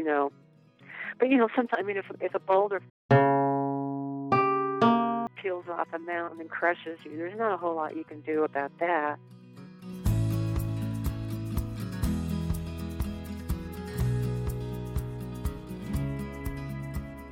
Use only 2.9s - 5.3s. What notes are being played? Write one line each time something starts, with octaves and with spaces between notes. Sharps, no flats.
C#3
G4
A#3